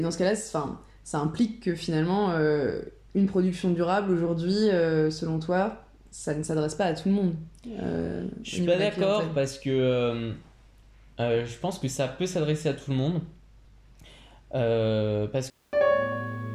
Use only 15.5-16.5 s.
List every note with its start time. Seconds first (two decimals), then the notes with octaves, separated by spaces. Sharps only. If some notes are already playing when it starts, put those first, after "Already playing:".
15.73 D5
15.81 A2 G3 B3 C#5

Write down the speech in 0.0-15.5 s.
dans ce cas-là, ça implique que finalement, euh, une production durable aujourd'hui, euh, selon toi, ça ne s'adresse pas à tout le monde. Je suis pas d'accord parce que je pense que ça peut s'adresser à tout le monde. Parce